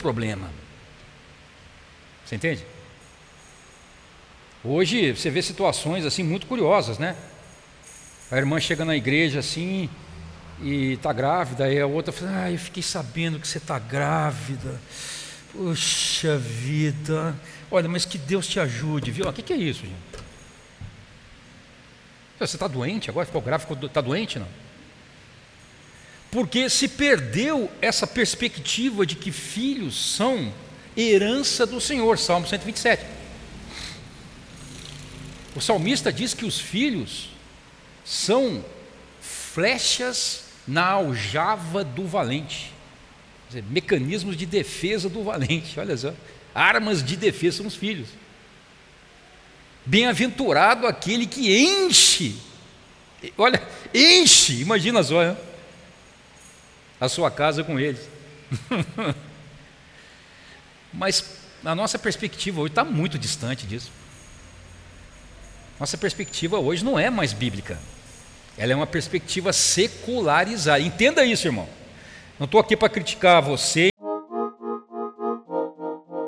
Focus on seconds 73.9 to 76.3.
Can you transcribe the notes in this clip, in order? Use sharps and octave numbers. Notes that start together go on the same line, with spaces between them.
G#3 D#4 G#4
A#3 F4 G#4
A#3 F4 G#4
A#3 F4 G#4
A#3 F4 G#4
F3 C4 D#4 A#4
F3 C4 D#4 A#4
F3 C4 D#4 A#4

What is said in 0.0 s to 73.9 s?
problema. Você entende? Hoje você vê situações assim muito curiosas, né? A irmã chega na igreja assim e está grávida, aí a outra fala, ah, eu fiquei sabendo que você está grávida. Puxa vida. Olha, mas que Deus te ajude, viu? O que, que é isso, gente? Você está doente agora? Ficou grávida? Está doente? Não. Porque se perdeu essa perspectiva de que filhos são herança do Senhor, Salmo 127. O salmista diz que os filhos são flechas na aljava do valente. Dizer, mecanismos de defesa do valente, olha só. Armas de defesa são os filhos. Bem-aventurado aquele que enche, olha, enche, imagina só, né? a sua casa com eles. Mas a nossa perspectiva hoje está muito distante disso. Nossa perspectiva hoje não é mais bíblica. Ela é uma perspectiva secularizada. Entenda isso, irmão. Não estou aqui para criticar você